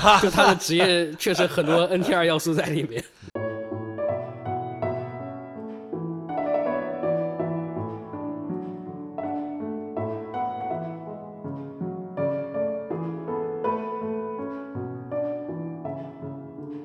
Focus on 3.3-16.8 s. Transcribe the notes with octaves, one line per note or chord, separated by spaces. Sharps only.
A2 C#5
A2
D5
B2 E5
B2 F#5
B2 E5
C#4
A3
E3
D4 F#5
E5
D5
E5
B3 C#5
E3 D5
E3 E5
A2
D4
F#3
D3
E5
D4 F#5
A3
A2 E5
B3 F#5
F#5
E3 E5
G#3
C#3
F#3
C#3 D5
A3 D5
E3 G#4
B3 A4
A3 B4
A3
C#4
B2
D4 D5
E3
C#3 E5
C#3
D3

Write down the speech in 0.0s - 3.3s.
就他的职业 确实很多 NTR 要素在里面。